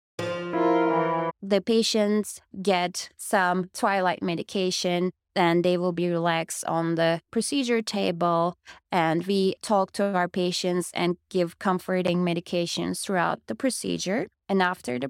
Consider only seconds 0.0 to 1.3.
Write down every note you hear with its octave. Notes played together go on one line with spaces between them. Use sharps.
F3
E4 F4 A#4
E3